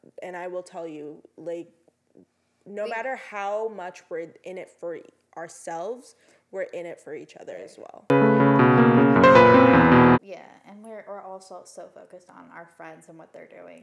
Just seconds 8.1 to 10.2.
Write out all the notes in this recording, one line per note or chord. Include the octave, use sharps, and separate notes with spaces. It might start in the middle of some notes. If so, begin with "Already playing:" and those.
Already playing: C#3 B4
A3
C#3
B2
A#3
C#3
F#2
C5
A#2 B4
C4
E2
B2